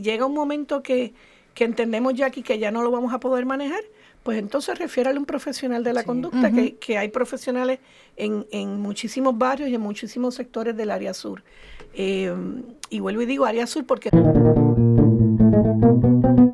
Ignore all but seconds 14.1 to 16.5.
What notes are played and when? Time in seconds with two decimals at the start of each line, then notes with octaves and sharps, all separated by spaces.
14.13 A#2 E3
14.24 D#3
14.35 A#2 D3
14.45 D#3
14.56 A#2 D3
14.77 A#2
14.98 A2 D3
15.19 A2
15.40 A2 A3
15.53 G#3
15.61 A2 A3
15.82 B2 A#3
16.03 B2 B3
16.24 B2 C4
16.38 B3